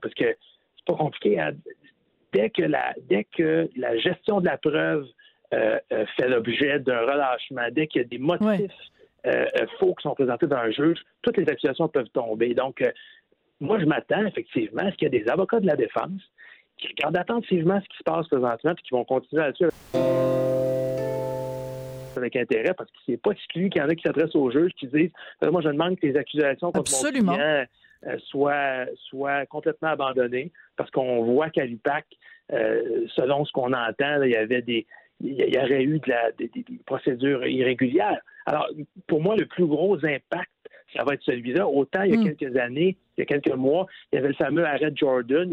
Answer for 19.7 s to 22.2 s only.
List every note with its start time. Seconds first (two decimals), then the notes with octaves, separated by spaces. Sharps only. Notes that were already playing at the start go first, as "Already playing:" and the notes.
19.94 C3 F3 D#4
20.98 A4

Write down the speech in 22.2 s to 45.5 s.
avec intérêt parce que c'est pas exclu qu'il y en a qui s'adressent au juge qui disent Euh, moi je demande que les accusations contre Absolument. mon client euh, soient, soient complètement abandonnées parce qu'on voit qu'à l'UPAC, euh, selon ce qu'on entend, là, il y avait des il y aurait eu de la, des, procédures irrégulières. Alors, pour moi, le plus gros impact, ça va être celui-là. Autant il y a Mm. quelques années, il y a quelques mois, il y avait le fameux arrêt de Jordan